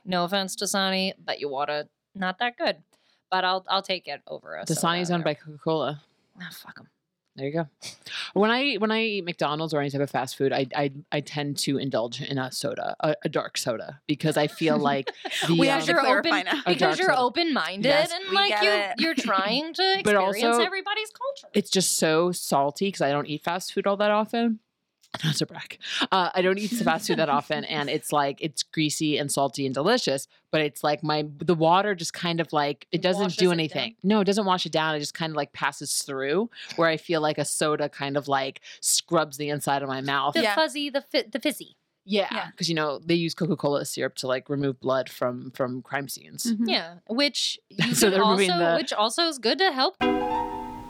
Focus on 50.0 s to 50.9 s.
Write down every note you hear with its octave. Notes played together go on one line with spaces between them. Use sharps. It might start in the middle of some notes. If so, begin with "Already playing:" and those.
B3 D#4 G4 B4 F#5
G#5
A5
A#5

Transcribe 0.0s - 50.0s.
No offense, Dasani, but you water not that good. But I'll I'll take it over a. Dasani's soda owned by Coca Cola. Ah, fuck 'em. There you go. When I when I eat McDonald's or any type of fast food, I I, I tend to indulge in a soda, a, a dark soda, because I feel like the We um, have to you're clarify open now. Because you're open minded Yes, and like you it. you're trying to But experience also- everybody's culture. it's just so salty because I don't eat fast food all that often. Not to brag. Uh, I don't eat fast food that often, and it's like it's greasy and salty and delicious. But it's like my the water just kind of like it doesn't Washes do it anything. No, it doesn't wash it down. It just kind of like passes through. Where I feel like a soda kind of like scrubs the inside of my mouth. the Yeah. fuzzy, the fi- the fizzy. Yeah, Yeah. because you know they use Coca Cola syrup to like remove blood from from crime scenes. Mhm. Yeah, which you So can they're also, removing the- which also is good to help